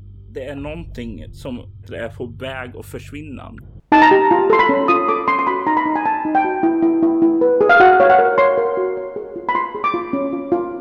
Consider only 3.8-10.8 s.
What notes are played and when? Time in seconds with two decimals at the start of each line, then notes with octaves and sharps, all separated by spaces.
3.92 D#4 A5
4.02 A#5
4.11 G4
4.31 F4
4.50 A4 C6
4.59 B5
4.69 C#4
4.88 F4 D#6
5.08 A4 D6
5.28 C#4 C6
5.39 C6
5.47 F#4 B5
5.66 D#4 A#5
5.77 B5
5.86 D#4
5.96 G#5
6.06 D#4 A5
6.25 D#4
6.35 G5
6.44 F#4
6.63 E4
6.82 E4
7.03 E4
7.22 E4
7.41 B4
7.61 G#4
7.69 F5
7.80 F#4 F#5
8.00 C#5 F5
8.10 F#5
8.19 A#4
8.38 C#5 C6
8.58 A#4
8.77 F#4
8.97 C#5
9.16 G#4
9.36 F4
9.49 B5
9.55 F4 C6
9.75 G#4
9.84 D6
9.94 F4
10.13 C#4
10.33 F4
10.52 F4